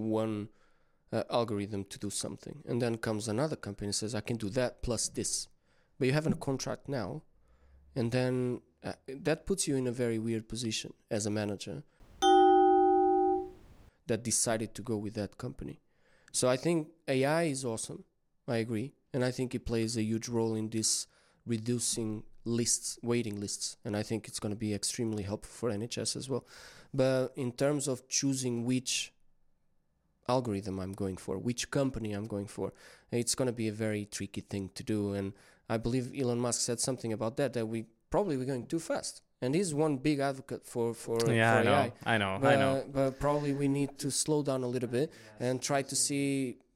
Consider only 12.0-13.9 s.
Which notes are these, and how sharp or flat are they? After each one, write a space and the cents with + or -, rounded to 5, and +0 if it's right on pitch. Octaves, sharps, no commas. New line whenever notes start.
D#4 +25 F#4 -10 G5 +5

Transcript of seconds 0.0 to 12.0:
one uh, algorithm to do something, and then comes another company and says, I can do that plus this. But you have a contract now, and then uh, that puts you in a very weird position as a manager